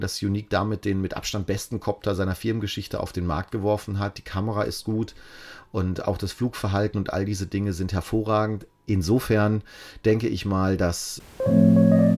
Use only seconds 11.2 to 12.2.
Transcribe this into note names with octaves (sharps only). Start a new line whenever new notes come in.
C5
A2 F3 A3 C4 C#5
C#5
D#5
D5